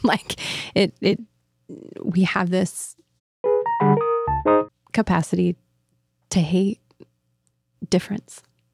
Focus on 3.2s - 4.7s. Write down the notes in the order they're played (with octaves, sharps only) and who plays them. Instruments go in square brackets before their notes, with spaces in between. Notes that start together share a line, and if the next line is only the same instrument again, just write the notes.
[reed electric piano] G#4 B4
A#5
D3 G3 G#4 F#5 B5
A#4 D#6
C#2 A5
D#4 G#4 C5 D#5 A#5 D#6